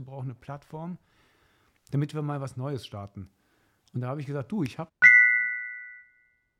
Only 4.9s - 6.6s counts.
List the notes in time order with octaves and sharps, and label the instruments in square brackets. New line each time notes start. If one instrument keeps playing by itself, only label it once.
[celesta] F#6 B6 C7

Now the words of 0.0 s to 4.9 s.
wir brauchen eine Plattform, damit wir mal was Neues starten. Und da habe ich gesagt, du, ich habe